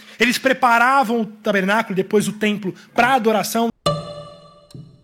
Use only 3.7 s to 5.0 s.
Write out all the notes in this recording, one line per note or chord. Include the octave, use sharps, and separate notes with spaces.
D5